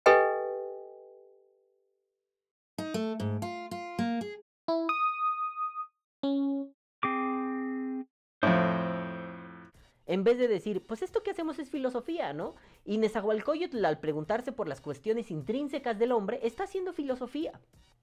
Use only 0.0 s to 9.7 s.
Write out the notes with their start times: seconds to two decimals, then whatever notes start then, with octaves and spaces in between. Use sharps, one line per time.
0.06 G4 A4 B4 D#5 G5 G#5
2.78 D#4
2.94 A3
3.20 G#2
3.42 F4
3.71 F4
3.99 A#3
4.21 G#4
4.68 E4
4.89 D#6
6.23 C#4
7.03 C4 G#4 D6
8.43 F2 A2 C5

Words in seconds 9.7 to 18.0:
En vez de decir, pues esto que hacemos es filosofía, ¿no? Y Nezahualcóyotl, al preguntarse por las cuestiones intrínsecas del hombre, está haciendo filosofía.